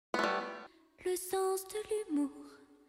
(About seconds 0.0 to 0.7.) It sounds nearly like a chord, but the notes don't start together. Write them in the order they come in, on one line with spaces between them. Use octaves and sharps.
B3 A3 G3